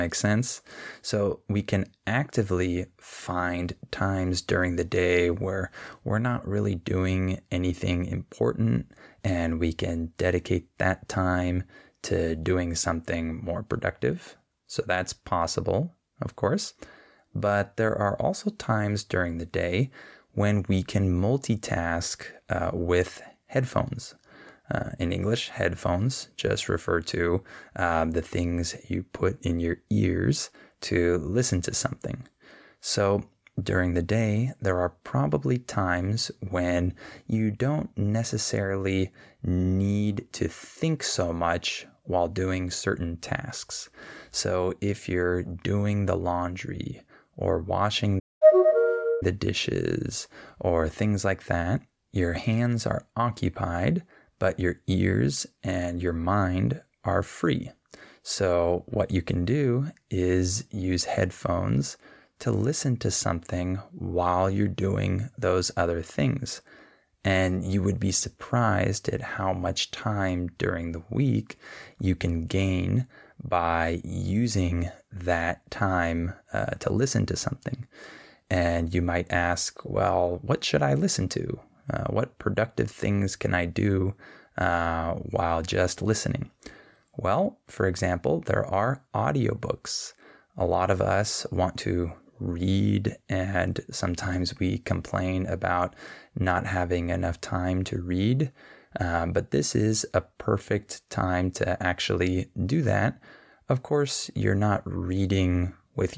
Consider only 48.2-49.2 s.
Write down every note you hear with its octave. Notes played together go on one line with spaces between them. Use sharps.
D#5
F#4
D#5
A#4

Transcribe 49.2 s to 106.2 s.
the dishes or things like that, your hands are occupied, but your ears and your mind are free. So what you can do is use headphones to listen to something while you're doing those other things. And you would be surprised at how much time during the week you can gain by using that time uh, to listen to something. And you might ask, well, what should I listen to? Uh, what productive things can I do uh, while just listening? Well, for example, there are audiobooks. A lot of us want to read, and sometimes we complain about not having enough time to read. Um, but this is a perfect time to actually do that. Of course, you're not reading with